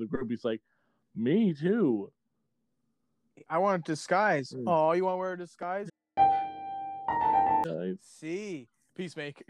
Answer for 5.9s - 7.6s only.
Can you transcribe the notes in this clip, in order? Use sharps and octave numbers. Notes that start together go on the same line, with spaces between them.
G5
A#5
A5
G5
A5